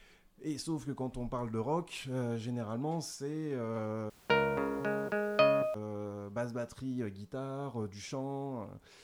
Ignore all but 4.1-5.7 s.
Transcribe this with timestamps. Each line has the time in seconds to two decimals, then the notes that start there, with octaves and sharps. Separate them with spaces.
4.30 C#2 A#4
4.57 C#3
4.85 G#3
5.12 G#3
5.39 C#3 D#5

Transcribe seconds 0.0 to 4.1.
Et sauf que quand on parle de rock, généralement, c'est